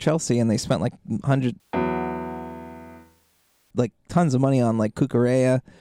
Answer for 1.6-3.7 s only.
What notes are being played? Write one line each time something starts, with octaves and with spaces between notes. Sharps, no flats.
E2 F#3